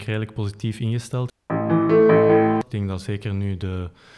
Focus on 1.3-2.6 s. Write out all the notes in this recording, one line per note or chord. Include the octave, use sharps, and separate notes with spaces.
A1
E3
A3
A1
A2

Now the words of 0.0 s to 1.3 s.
redelijk positief ingesteld.